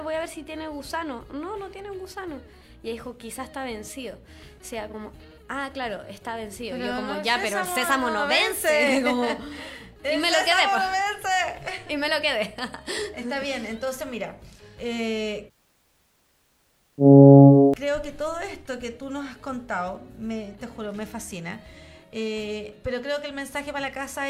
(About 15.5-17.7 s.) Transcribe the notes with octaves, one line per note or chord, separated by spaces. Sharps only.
C#3